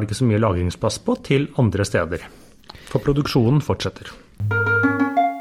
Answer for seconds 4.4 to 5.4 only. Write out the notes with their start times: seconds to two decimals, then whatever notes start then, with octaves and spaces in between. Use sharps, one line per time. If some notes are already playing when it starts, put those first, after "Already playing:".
Already playing: G#2
4.51 A#4
4.66 A#4
4.83 C#4
4.99 C#4
5.17 F5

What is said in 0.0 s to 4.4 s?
det ikke så mye lagringsplass på, til andre steder. For produksjonen fortsetter.